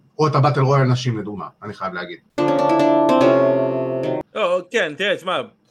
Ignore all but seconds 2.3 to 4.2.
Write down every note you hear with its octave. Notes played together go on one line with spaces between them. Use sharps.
D3 F3 A#3 D4
C#4
D4
E4
D4
C4
C3 F3 A3 C#4
D#3 F#3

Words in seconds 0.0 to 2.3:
או את ה battle royal נשים לדוגמה, אני חייב להגיד.